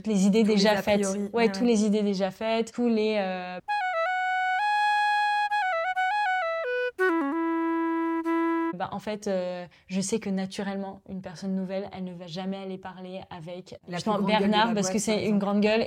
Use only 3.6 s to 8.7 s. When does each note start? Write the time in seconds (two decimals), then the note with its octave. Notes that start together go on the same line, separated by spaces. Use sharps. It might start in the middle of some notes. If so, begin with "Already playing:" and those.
3.68 G#5
3.81 F#5
3.93 E5
4.06 F#5
4.59 G#5
5.50 G#5
5.62 F#5
5.72 E5
5.84 F#5
5.95 F#5
6.11 G#5
6.26 F#5
6.42 E5
6.64 B4
6.98 F#4
7.09 E4
7.21 C#4
7.32 E4
8.24 E4